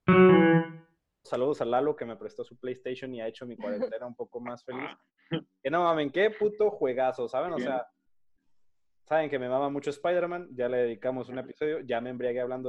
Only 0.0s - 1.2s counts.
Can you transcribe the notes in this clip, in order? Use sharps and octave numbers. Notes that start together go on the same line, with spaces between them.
F#3
E3